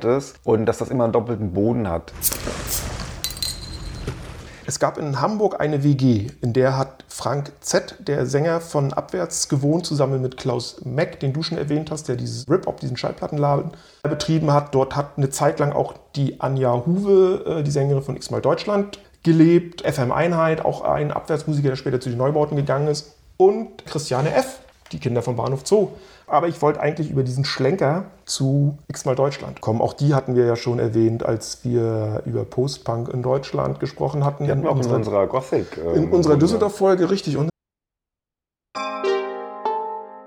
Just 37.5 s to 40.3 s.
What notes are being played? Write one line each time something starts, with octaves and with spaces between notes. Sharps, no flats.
G#3 C4 D6 D#7
G4 A#4
A4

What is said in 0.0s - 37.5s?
ja. ist und dass das immer einen doppelten Boden hat. Es gab in Hamburg eine WG, in der hat Frank Z., der Sänger von Abwärts, gewohnt, zusammen mit Klaus Meck, den du schon erwähnt hast, der dieses Rip-Op, diesen Schallplattenladen betrieben hat. Dort hat eine Zeit lang auch die Anja Huwe, äh, die Sängerin von X-Mal Deutschland, gelebt. FM Einheit, auch ein Abwärtsmusiker, der später zu den Neubauten gegangen ist. Und Christiane F., die Kinder vom Bahnhof Zoo. Aber ich wollte eigentlich über diesen Schlenker zu X-mal Deutschland kommen. Auch die hatten wir ja schon erwähnt, als wir über Post-Punk in Deutschland gesprochen hatten. Die hatten wir auch in unserer Gothic. Ähm, in unserer Düsseldorf-Folge, richtig. Und